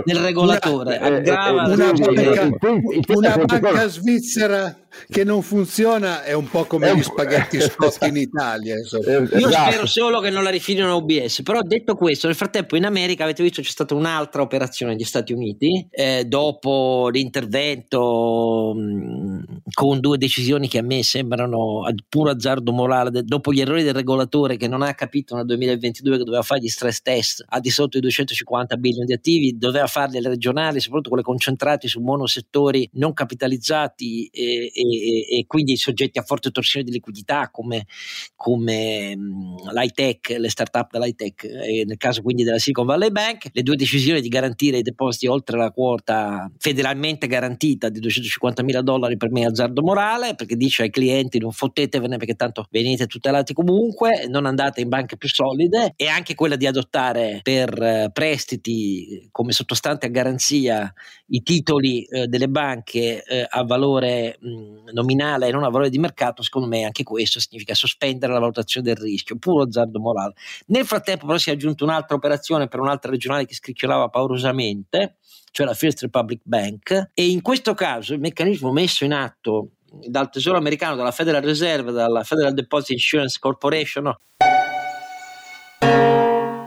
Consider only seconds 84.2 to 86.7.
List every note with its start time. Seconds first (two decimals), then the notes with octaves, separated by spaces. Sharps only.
84.41 F#5
85.82 C#3 A#3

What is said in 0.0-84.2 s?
del regolatore. Una, aggrava una, banca, una banca svizzera che non funziona è un po' come gli spaghetti scotti in Italia. Eh, Io esatto. spero solo che non la rifilino a UBS. Però detto questo, nel frattempo in America avete visto c'è stata un'altra operazione negli Stati Uniti eh, dopo l'intervento mh, mm, con due decisioni che a me sembrano a puro azzardo morale, de, dopo gli errori del regolatore che non ha capito nel 2022 che doveva fare gli stress test a di sotto i 250 bilioni di attivi, doveva farli alle regionali, soprattutto quelle concentrate su monosettori non capitalizzati e, e, e, quindi soggetti a forte torsione di liquidità come, come mh, l'high tech, le start-up dell'high tech, e nel caso quindi della Silicon Valley Bank, le due decisioni di garantire i depositi oltre la quota federalmente garantita di 250 mila dollari per me è azzardo morale perché dice ai clienti non fottetevene perché tanto venite tutte tutelati comunque, non andate in banche più solide e anche quella di adottare per eh, prestiti come sottostante a garanzia i titoli eh, delle banche eh, a valore nominale e non a valore di mercato, secondo me anche questo significa sospendere la valutazione del rischio, puro azzardo morale. Nel frattempo però si è aggiunta un'altra operazione per un'altra regionale che scricchiolava paurosamente, cioè la First Republic Bank, e in questo caso il meccanismo messo in atto dal Tesoro americano, dalla Federal Reserve, dalla Federal Deposit Insurance Corporation